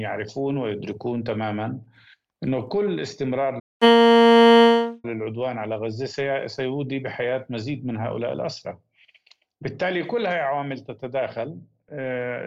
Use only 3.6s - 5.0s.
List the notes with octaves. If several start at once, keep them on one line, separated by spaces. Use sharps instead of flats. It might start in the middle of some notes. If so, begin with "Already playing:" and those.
A#3